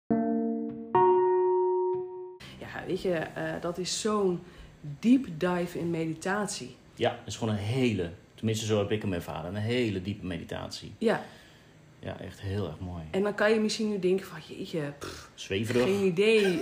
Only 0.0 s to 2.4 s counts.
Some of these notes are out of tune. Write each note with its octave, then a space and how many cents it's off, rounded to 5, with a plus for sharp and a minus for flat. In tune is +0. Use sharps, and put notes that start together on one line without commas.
A#3 -35 D4 +0
F#4 -20 A#5 +0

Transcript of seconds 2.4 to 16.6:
Ja, weet je, eh, dat is zo'n deep dive in meditatie. Ja, het is gewoon een hele, tenminste zo heb ik hem ervaren, een hele diepe meditatie. Ja, Ja, echt heel erg mooi. en dan kan je misschien nu denken van, jeetje, pff, Zweverig. geen idee.